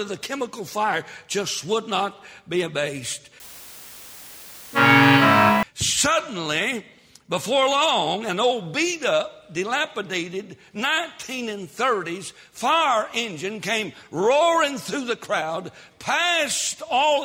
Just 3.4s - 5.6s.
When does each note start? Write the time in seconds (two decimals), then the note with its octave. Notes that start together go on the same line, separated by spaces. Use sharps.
4.75 A#2 C#3 C#4
5.20 G#2 E4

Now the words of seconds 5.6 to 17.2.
Suddenly, before long, an old beat up, dilapidated 1930s fire engine came roaring through the crowd, past all